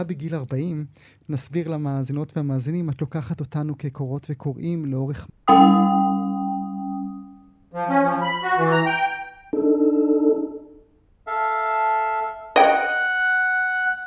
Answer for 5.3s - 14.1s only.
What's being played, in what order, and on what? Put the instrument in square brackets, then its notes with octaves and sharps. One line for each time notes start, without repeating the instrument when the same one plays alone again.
[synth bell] G3 C#4 G5 D#6
[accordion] F3
C#4
F3
B5
F#4
E3
A#5
G5
[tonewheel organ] D4 D#4 A4
[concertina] A4 E5 F5
[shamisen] D#5 G5 [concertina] F#5 F#6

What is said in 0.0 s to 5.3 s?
בגיל 40, נסביר למאזינות והמאזינים, את לוקחת אותנו כקורות וקוראים לאורך